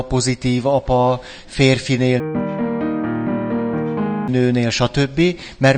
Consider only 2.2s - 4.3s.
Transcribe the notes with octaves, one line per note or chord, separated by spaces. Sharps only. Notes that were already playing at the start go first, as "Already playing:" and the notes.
Already playing: D#3
G3
A#3
D#4
A#2
G3
A#3
D#3
G#3